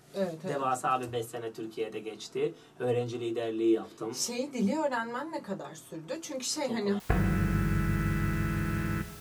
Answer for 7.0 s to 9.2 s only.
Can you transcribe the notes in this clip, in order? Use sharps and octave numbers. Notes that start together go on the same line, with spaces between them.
G1 D2 G#2 D#3 E3 F#3